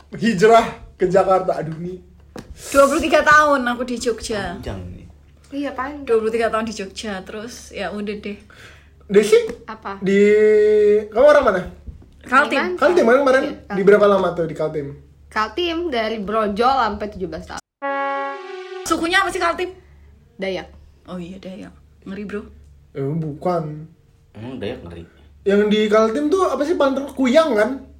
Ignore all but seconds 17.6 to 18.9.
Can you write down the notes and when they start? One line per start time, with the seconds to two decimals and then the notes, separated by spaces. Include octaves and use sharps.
17.83 C#4 G4
18.29 F#4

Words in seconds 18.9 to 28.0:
Sukunya apa sih Kaltim? Dayak. Oh iya Dayak. Ngeri bro. Eh bukan. Emang Dayak ngeri. Yang di Kaltim tuh apa sih panter kuyang kan?